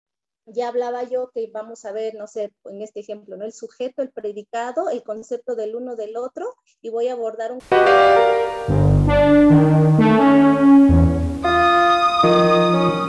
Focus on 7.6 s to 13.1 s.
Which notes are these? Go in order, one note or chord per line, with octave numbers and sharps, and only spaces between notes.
F#4 G4 B4 D#5 F#5
G4 D5 F5
A#4
G1
D4
D#3
A3
C#4
E2
F4 D#6
D#3 F3
C#4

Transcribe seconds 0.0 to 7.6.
Ya hablaba yo que vamos a ver, no sé, en este ejemplo, ¿no? El sujeto, el predicado, el concepto del uno del otro, y voy a abordar un